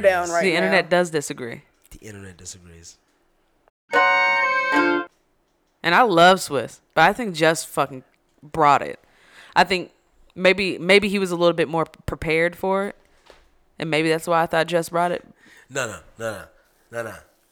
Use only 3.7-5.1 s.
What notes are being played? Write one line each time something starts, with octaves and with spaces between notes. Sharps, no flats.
B3 C#5 F#5 A#5 C6 G6 C#7
C5
D3 F3 F4